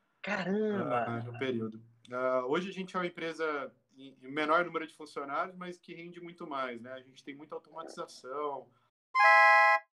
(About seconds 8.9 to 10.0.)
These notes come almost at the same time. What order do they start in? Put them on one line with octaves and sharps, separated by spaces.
C6 G#5 E5